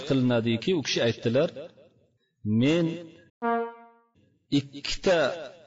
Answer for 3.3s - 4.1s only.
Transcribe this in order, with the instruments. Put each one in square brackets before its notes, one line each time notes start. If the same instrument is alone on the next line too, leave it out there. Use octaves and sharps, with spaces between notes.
[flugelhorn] A#3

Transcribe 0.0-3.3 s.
qilinadiki u kishi aytdilar men